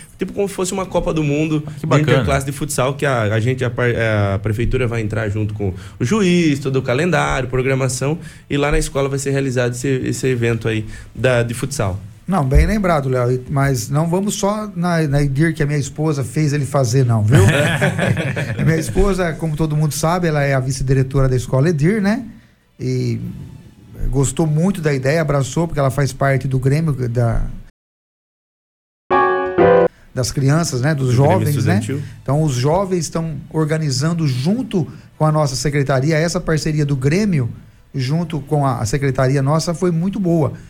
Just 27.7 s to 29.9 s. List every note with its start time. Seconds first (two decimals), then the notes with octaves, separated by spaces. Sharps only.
29.11 F#4 C#5 G5 G#5 D6
29.58 F3 F4 G4 B4 D5